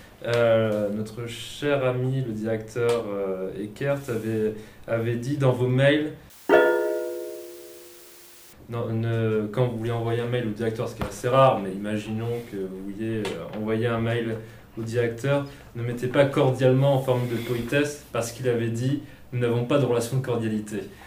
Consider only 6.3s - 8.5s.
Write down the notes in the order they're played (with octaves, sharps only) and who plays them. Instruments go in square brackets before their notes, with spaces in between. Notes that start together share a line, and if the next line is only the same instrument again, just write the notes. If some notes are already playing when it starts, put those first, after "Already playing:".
[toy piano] E4 F4 G#4 B4 D#5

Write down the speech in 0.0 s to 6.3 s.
Notre cher ami, le directeur Eckert, avait, avait dit dans vos mails,